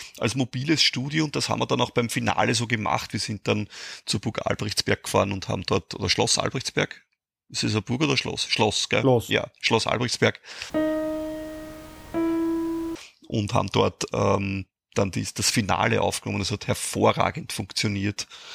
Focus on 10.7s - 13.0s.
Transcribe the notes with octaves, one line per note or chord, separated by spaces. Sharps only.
D#4
E4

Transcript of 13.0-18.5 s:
und haben dort ähm, dann dies, das Finale aufgenommen. Das hat hervorragend funktioniert.